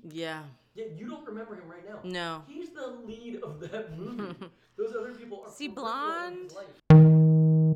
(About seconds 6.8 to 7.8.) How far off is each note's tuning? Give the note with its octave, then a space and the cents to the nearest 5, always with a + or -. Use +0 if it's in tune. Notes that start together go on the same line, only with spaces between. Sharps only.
D#3 +30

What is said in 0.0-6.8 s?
yeah, Yet you don't remember him right now. no. He's the lead of that movie. Those other people are Is he peripheral in his blonde?